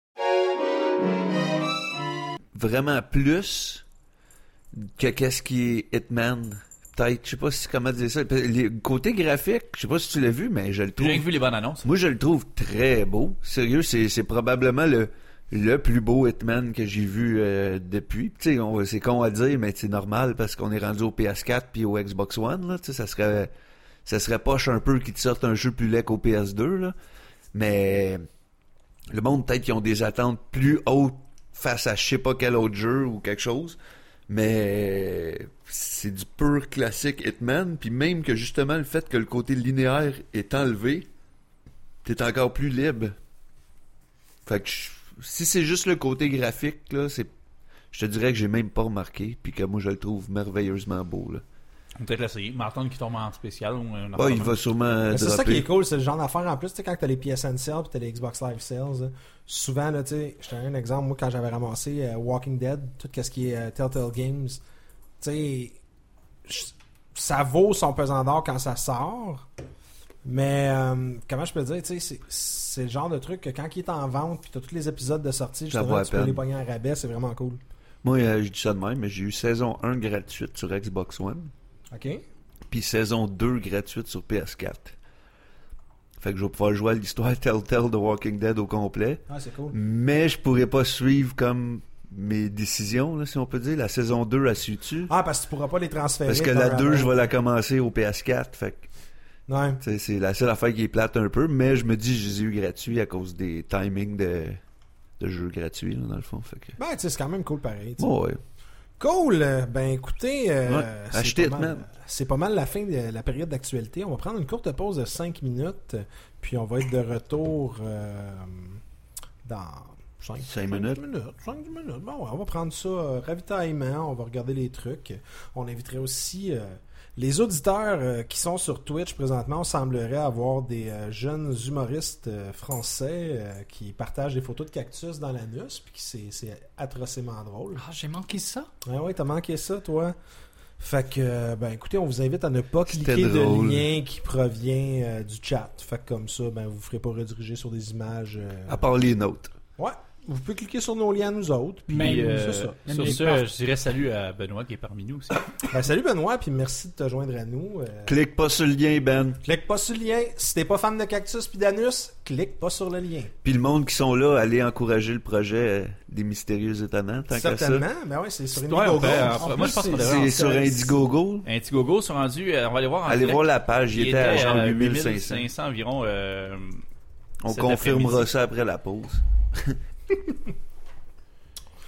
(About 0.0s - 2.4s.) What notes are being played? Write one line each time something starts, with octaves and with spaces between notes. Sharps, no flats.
F#4 A#4 C#5 F5 G#5
C#4 D#4 F#4 G4 A#4 B4
D3 F#3 G#3 C#4 E4 A#4
D#3 C4 D#5 B5
D6 E6
D3 F4 B5